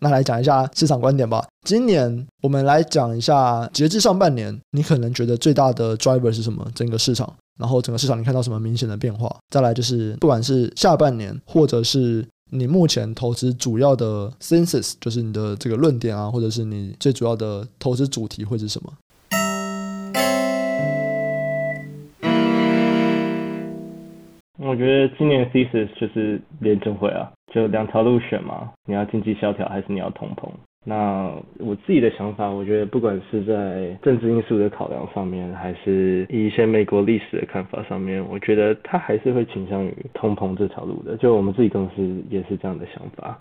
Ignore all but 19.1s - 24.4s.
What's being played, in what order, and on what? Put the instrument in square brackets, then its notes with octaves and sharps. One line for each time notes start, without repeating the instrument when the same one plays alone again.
[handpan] G3 [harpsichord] E5 A#5
[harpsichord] C4 A4 C#5 [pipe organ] E5
[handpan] D3
[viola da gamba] E3 G3 A#3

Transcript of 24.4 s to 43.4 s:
我觉得今年的 thesis 就是联政会啊，就两条路选嘛，你要经济萧条还是你要通膨？那我自己的想法，我觉得不管是在政治因素的考量上面，还是以一些美国历史的看法上面，我觉得他还是会倾向于通膨这条路的。就我们自己公司也是这样的想法。